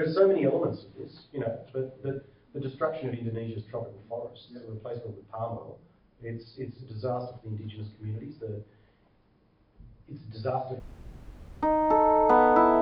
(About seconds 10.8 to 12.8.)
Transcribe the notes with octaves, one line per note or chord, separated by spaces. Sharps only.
D#4
A4
B3
E4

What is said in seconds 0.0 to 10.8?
are so many elements of this, you know, but, but the destruction of Indonesia's tropical forests, the replacement with palm oil, it's, it's a disaster for the indigenous communities. The, it's a disaster